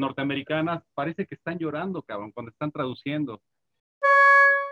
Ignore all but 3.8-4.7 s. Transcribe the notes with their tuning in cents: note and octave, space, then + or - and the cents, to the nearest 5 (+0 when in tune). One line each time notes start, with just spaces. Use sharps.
C#5 +15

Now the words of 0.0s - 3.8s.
norteamericanas parece que están llorando, cabrón, cuando están traduciendo.